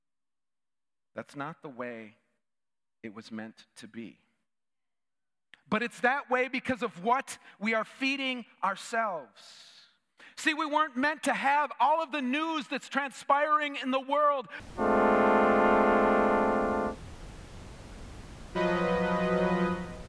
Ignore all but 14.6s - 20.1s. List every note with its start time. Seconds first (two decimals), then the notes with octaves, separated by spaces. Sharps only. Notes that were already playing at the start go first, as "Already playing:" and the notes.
14.79 G#3 A3 C4 D4 F4
18.55 F3 F#3 B4 D#5